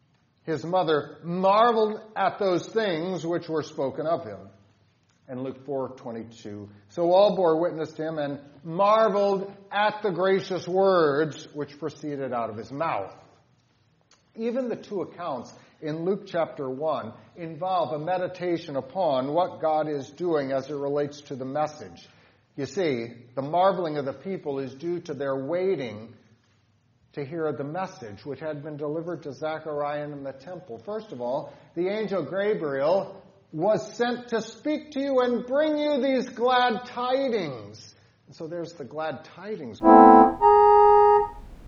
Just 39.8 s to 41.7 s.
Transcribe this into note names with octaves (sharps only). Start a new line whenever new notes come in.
A3 B3 C4 E4
G#4 A#5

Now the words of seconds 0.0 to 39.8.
his mother marveled at those things which were spoken of him. And Luke 4:22. So all bore witness to him and marveled at the gracious words which proceeded out of his mouth. Even the two accounts in Luke chapter 1 involve a meditation upon what God is doing as it relates to the message. You see, the marveling of the people is due to their waiting to hear the message which had been delivered to Zechariah in the temple. First of all, the angel Gabriel was sent to speak to you and bring you these glad tidings. So there's the glad tidings